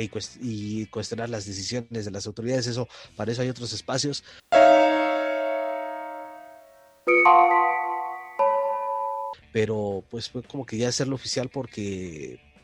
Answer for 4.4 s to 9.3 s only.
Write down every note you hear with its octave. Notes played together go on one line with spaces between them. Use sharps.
D#4 C#5 E5 F5
F4 B4 D#6 C#7 D7
F5 F#5 A5 C6 C#6 D#6
B6
C#5 A5 B5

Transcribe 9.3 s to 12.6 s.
pero pues fue como que ya hacerlo oficial porque